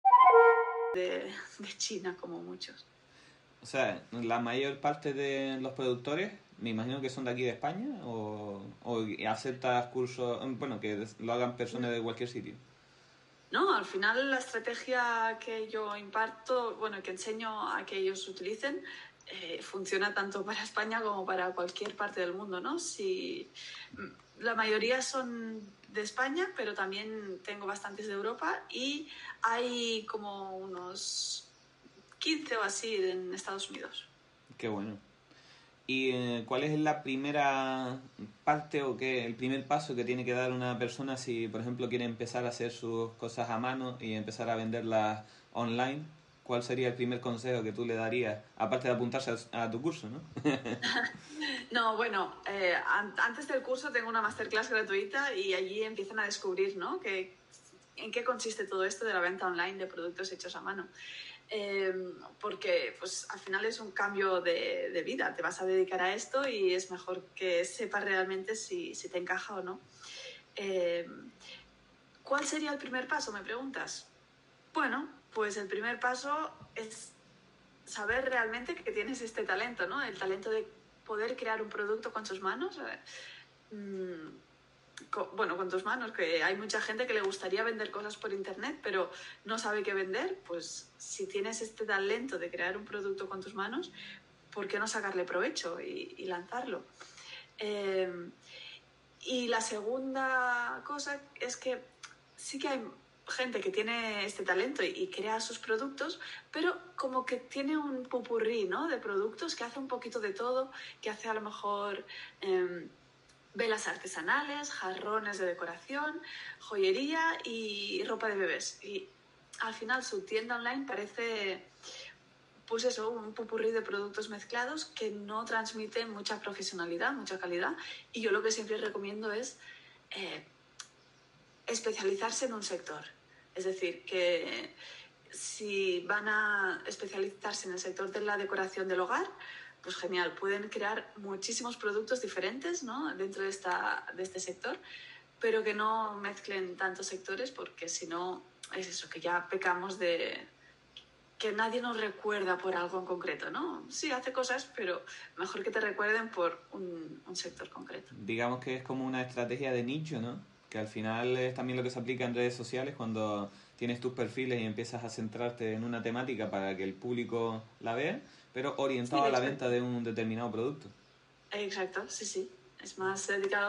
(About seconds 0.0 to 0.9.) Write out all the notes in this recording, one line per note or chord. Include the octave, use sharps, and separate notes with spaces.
G5
B5
C6
F#5
A#4